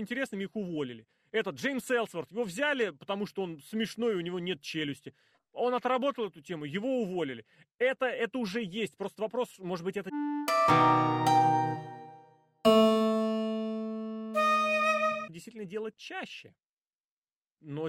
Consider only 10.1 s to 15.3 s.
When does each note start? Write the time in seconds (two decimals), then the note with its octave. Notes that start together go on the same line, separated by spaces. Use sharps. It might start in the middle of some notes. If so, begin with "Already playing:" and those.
10.11 D4
10.48 D5 E5
10.68 B2 D#3 A#5
11.26 G5
12.65 A3
14.35 D#5